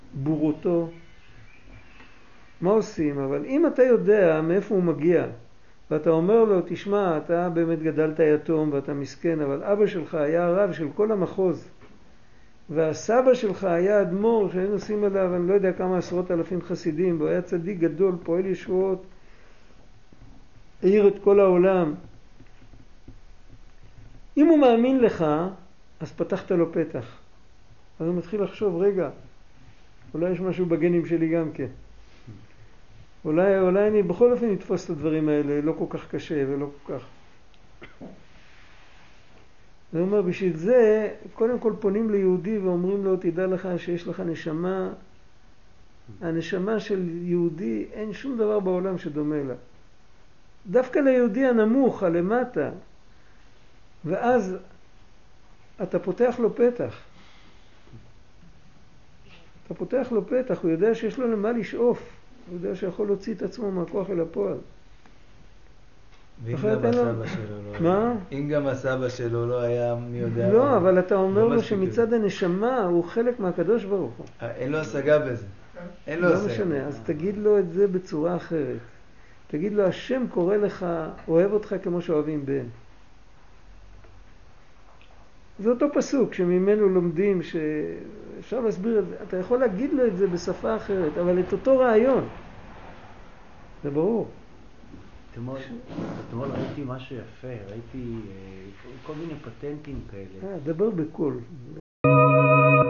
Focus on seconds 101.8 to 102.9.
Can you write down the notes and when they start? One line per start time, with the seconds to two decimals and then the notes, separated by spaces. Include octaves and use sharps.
102.04 C#3 B4 D#5 D#6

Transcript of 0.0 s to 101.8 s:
בורותו. מה עושים? אבל אם אתה יודע מאיפה הוא מגיע, ואתה אומר לו, תשמע, אתה באמת גדלת יתום ואתה מסכן, אבל אבא שלך היה הרב של כל המחוז, והסבא שלך היה אדמו"ר שהיינו עושים עליו, אני לא יודע כמה עשרות אלפים חסידים, והוא היה צדיק גדול, פועל ישועות, העיר את כל העולם. אם הוא מאמין לך, אז פתחת לו פתח. אז הוא מתחיל לחשוב, רגע, אולי יש משהו בגנים שלי גם כן. אולי, אולי אני בכל אופן אתפוס את הדברים האלה, לא כל כך קשה ולא כל כך. אני אומר, בשביל זה, קודם כל פונים ליהודי ואומרים לו, תדע לך שיש לך נשמה, הנשמה של יהודי, אין שום דבר בעולם שדומה לה. דווקא ליהודי הנמוך, הלמטה, ואז אתה פותח לו פתח. אתה פותח לו פתח, הוא יודע שיש לו למה לשאוף. הוא יודע שיכול להוציא את עצמו מהכוח אל הפועל. ואם גם הסבא שלו לא מה? היה... אם גם הסבא שלו לא היה, מי יודע... לא, מה. אבל אתה אומר לא לו שמצד הנשמה הוא חלק מהקדוש ברוך הוא. אה, אין לו השגה בזה. אין לו לא השגה. משנה, אז תגיד לו את זה בצורה אחרת. תגיד לו, השם קורא לך, אוהב אותך כמו שאוהבים בן. זה אותו פסוק שממנו לומדים, שאפשר להסביר את זה, אתה יכול להגיד לו את זה בשפה אחרת, אבל את אותו רעיון. זה ברור. אתמול אתמול ראיתי משהו יפה, ראיתי אה, כל מיני פטנטים כאלה. אה, דבר בקול.